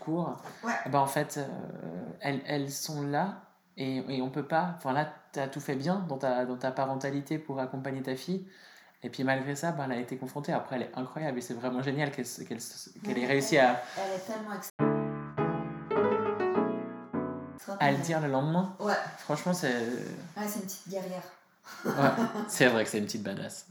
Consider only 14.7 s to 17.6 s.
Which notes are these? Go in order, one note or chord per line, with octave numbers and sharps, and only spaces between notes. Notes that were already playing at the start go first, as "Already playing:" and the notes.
D2 D3 A3 E4
D2 C#3 E3 G#4
A4
A1 G#2 G#3 G#4
B4
A4
G#4
F#4
B2 F#3 A3 C#4 E4 G#4
F#2 D3 F#3 B3